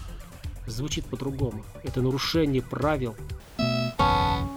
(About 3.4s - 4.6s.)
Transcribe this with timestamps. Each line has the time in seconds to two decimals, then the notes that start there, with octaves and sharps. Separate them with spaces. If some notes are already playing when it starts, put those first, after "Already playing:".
3.59 B2 A3 B3 E5
3.99 F#1 B1 E2 B3 C#4 A5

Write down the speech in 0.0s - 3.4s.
звучит по-другому. Это нарушение правил.